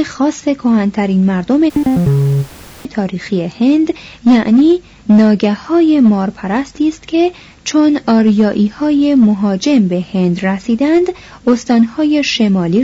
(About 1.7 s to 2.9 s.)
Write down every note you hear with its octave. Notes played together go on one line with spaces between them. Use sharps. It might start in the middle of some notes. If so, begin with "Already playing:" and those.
D4
C4
F3
C#3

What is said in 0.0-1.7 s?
خاص کهنترین مردم